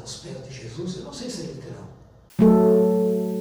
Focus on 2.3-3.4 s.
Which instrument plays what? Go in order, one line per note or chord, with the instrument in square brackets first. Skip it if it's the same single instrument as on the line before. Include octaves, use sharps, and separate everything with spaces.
[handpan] F#3 A3 A4